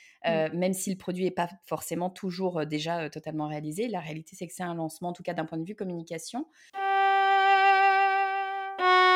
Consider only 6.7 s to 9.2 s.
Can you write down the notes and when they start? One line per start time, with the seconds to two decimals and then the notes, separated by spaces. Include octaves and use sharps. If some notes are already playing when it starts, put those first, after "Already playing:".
6.79 G4
8.81 F#4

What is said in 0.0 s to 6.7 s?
Euh, mm. Même si le produit n'est pas forcément toujours euh, déjà euh, totalement réalisé, la réalité c'est que c'est un lancement, en tout cas d'un point de vue communication.